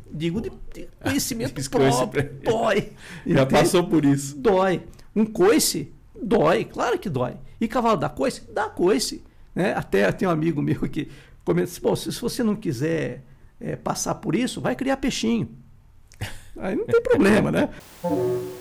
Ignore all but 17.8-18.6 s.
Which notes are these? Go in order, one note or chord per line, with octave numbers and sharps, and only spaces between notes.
F3
G2
B2